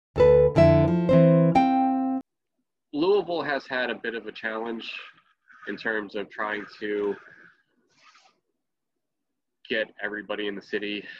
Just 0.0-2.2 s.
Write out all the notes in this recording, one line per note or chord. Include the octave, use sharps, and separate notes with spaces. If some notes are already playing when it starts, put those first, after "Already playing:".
D2 A4 B4
F2 D3 E4 E5
F3
E3 C4 C5
C4 F5 G5